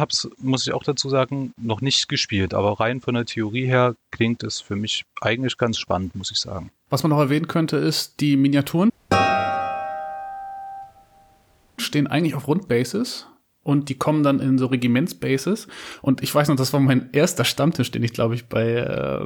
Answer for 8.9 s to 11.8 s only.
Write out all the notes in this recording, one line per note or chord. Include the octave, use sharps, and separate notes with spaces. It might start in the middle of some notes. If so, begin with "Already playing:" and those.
C#5 D#5 E5 G5 F6